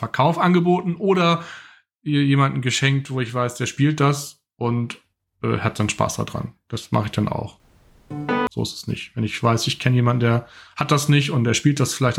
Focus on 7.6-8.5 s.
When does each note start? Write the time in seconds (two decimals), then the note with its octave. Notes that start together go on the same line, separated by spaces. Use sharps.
8.10 D3
8.29 B3 A4 D5 G5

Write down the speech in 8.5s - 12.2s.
So ist es nicht. Wenn ich weiß, ich kenne jemanden, der hat das nicht und der spielt das vielleicht